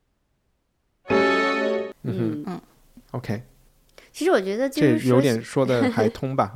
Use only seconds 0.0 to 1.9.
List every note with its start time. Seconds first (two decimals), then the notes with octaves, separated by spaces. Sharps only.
1.10 G3 A3 C#4 F#4 A4 C#5 D#5 D#7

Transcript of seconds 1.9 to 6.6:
嗯嗯 OK，其实我觉得就这有点说的还通吧？